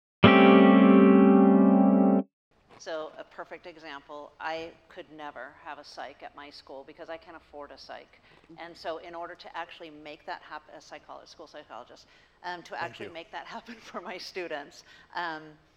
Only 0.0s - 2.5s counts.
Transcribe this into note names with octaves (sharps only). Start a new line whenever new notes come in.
G3 A3 C4 C#4 G4